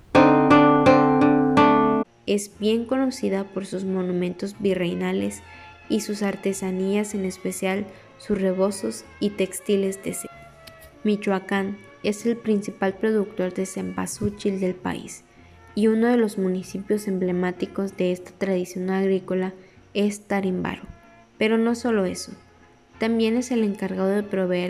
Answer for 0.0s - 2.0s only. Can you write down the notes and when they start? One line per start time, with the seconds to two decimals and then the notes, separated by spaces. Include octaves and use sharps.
0.15 D3 C4 D#4
0.50 D3 D4
0.86 D3 C4
1.21 D3
1.57 A3 D4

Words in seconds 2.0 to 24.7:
es bien conocida por sus monumentos virreinales y sus artesanías, en especial sus rebozos y textiles de. Michoacán es el principal productor de cempasúchil del país y uno de los municipios emblemáticos de esta tradición agrícola es Tarimbaro. Pero no solo eso, también es el encargado de proveer